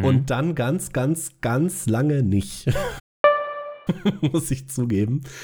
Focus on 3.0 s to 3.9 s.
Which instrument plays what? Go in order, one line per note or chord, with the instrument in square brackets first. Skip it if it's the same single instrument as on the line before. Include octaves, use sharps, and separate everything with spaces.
[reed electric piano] D5